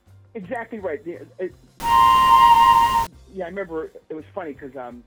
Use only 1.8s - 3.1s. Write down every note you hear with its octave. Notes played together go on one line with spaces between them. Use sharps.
A#5 C6